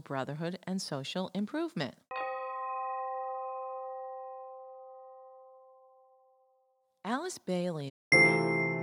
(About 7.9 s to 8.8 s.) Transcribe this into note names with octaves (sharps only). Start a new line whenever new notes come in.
C3 E3 A3 C4 F4 C7